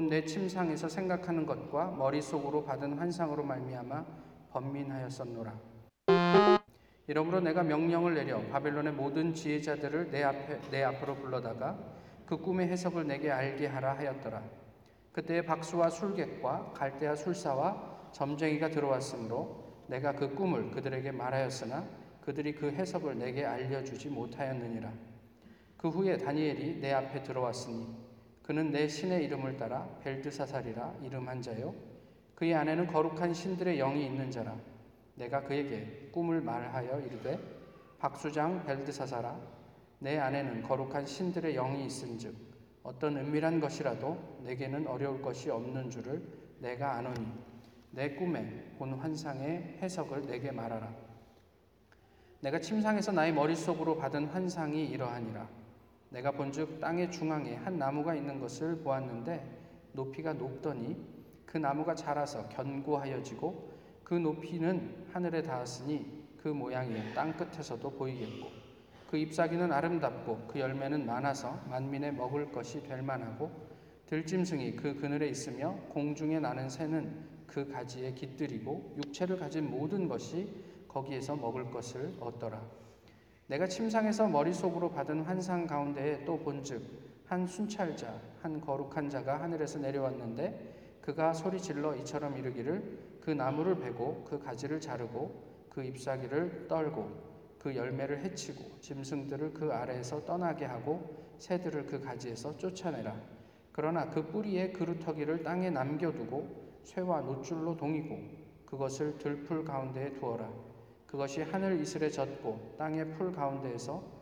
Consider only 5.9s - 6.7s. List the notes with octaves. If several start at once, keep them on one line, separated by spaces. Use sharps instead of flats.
F3 G4
G#3 G4
F#4